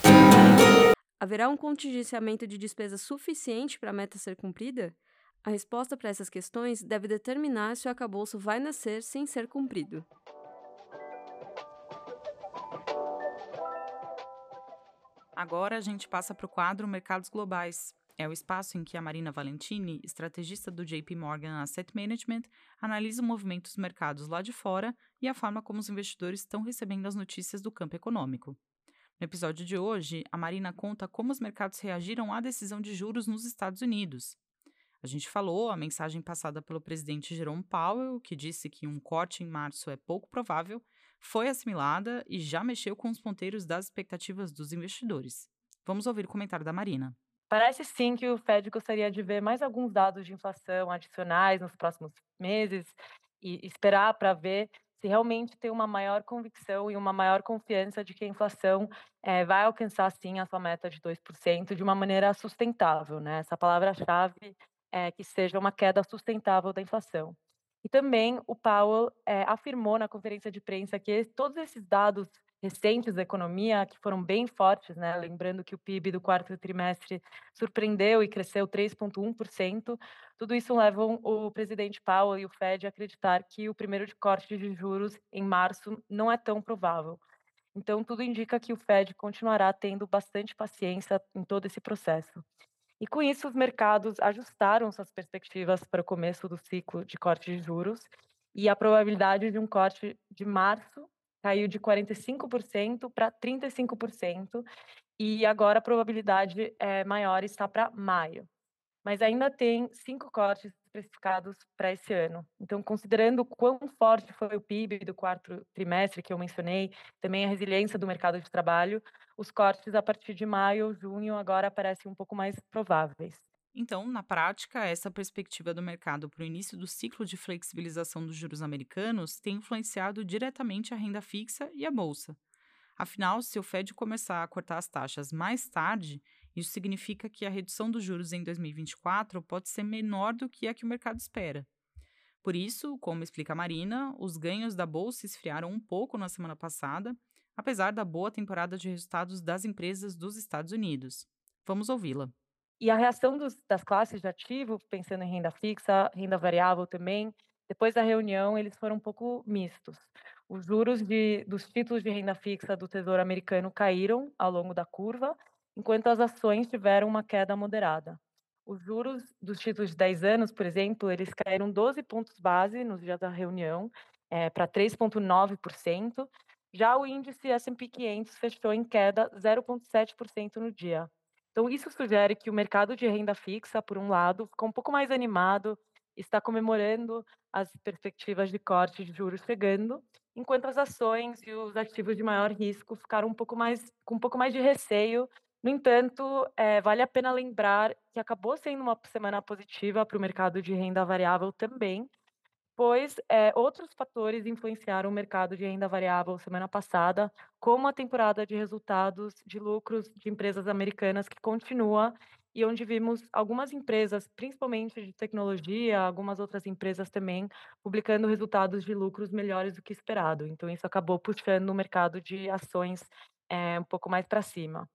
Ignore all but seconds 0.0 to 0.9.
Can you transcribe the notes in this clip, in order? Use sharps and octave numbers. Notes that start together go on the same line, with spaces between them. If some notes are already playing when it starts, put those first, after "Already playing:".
G2 D#3 G3 C4 D#4
D#2 A#2 B3
A4 A#4 C#5 D#5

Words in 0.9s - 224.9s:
Haverá um contingenciamento de despesa suficiente para a meta ser cumprida? A resposta para essas questões deve determinar se o acabouço vai nascer sem ser cumprido. Agora a gente passa para o quadro Mercados Globais. É o espaço em que a Marina Valentini, estrategista do JP Morgan Asset Management, analisa o movimento dos mercados lá de fora e a forma como os investidores estão recebendo as notícias do campo econômico. No episódio de hoje, a Marina conta como os mercados reagiram à decisão de juros nos Estados Unidos. A gente falou a mensagem passada pelo presidente Jerome Powell, que disse que um corte em março é pouco provável, foi assimilada e já mexeu com os ponteiros das expectativas dos investidores. Vamos ouvir o comentário da Marina. Parece sim que o Fed gostaria de ver mais alguns dados de inflação adicionais nos próximos meses e esperar para ver se realmente tem uma maior convicção e uma maior confiança de que a inflação é, vai alcançar sim a sua meta de 2% de uma maneira sustentável. Né? Essa palavra-chave é que seja uma queda sustentável da inflação. E também o Powell é, afirmou na conferência de imprensa que todos esses dados recentes da economia, que foram bem fortes, né? lembrando que o PIB do quarto trimestre surpreendeu e cresceu 3,1%, tudo isso leva o presidente Powell e o Fed a acreditar que o primeiro de corte de juros em março não é tão provável. Então, tudo indica que o Fed continuará tendo bastante paciência em todo esse processo. E com isso, os mercados ajustaram suas perspectivas para o começo do ciclo de corte de juros e a probabilidade de um corte de março caiu de 45% para 35%, e agora a probabilidade é maior está para maio. Mas ainda tem cinco cortes especificados para esse ano. Então, considerando quão forte foi o PIB do quarto trimestre que eu mencionei, também a resiliência do mercado de trabalho, os cortes a partir de maio ou junho agora parecem um pouco mais prováveis. Então, na prática, essa perspectiva do mercado para o início do ciclo de flexibilização dos juros americanos tem influenciado diretamente a renda fixa e a bolsa. Afinal, se o Fed começar a cortar as taxas mais tarde, isso significa que a redução dos juros em 2024 pode ser menor do que a que o mercado espera. Por isso, como explica a Marina, os ganhos da bolsa esfriaram um pouco na semana passada, apesar da boa temporada de resultados das empresas dos Estados Unidos. Vamos ouvi-la. E a reação dos, das classes de ativo, pensando em renda fixa, renda variável também, depois da reunião, eles foram um pouco mistos. Os juros de, dos títulos de renda fixa do Tesouro Americano caíram ao longo da curva, enquanto as ações tiveram uma queda moderada. Os juros dos títulos de 10 anos, por exemplo, eles caíram 12 pontos base nos dias da reunião, é, para 3,9%. Já o índice S&P 500 fechou em queda 0,7% no dia. Então, isso sugere que o mercado de renda fixa, por um lado, ficou um pouco mais animado, está comemorando as perspectivas de corte de juros chegando, enquanto as ações e os ativos de maior risco ficaram um pouco mais com um pouco mais de receio. No entanto, é, vale a pena lembrar que acabou sendo uma semana positiva para o mercado de renda variável também, pois é, outros fatores influenciaram o mercado de renda variável semana passada, como a temporada de resultados de lucros de empresas americanas que continua e onde vimos algumas empresas, principalmente de tecnologia, algumas outras empresas também, publicando resultados de lucros melhores do que esperado. Então, isso acabou puxando o mercado de ações é, um pouco mais para cima.